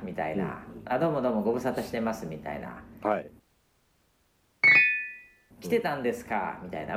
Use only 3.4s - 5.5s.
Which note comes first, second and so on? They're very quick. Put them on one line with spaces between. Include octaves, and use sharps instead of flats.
C#7 B6 A6 D#7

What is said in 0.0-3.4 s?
みたいな、うん。あどうもどうもご無沙汰してますみたいな。はい。